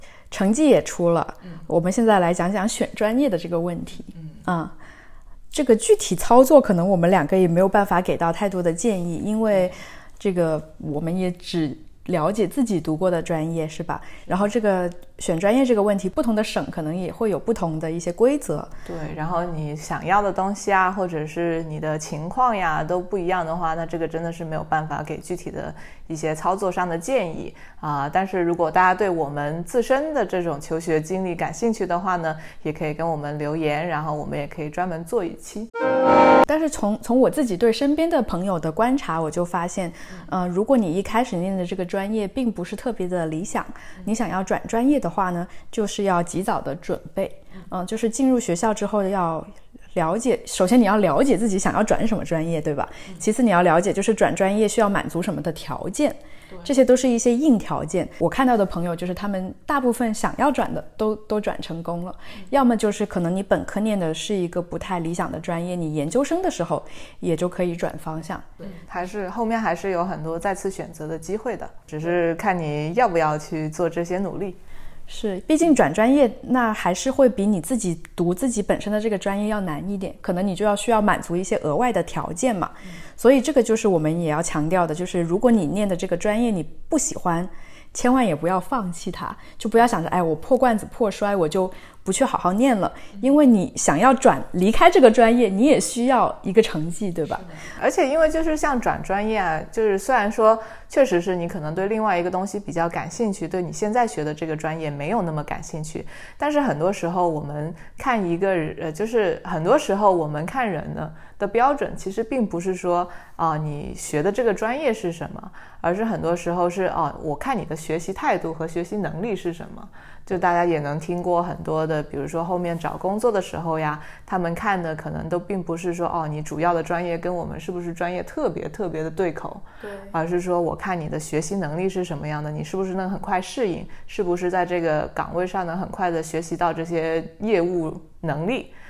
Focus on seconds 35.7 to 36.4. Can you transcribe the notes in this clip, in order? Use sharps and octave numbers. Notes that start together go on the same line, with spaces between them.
A#4
A#2 F#3 C4 D#4 C5
A#4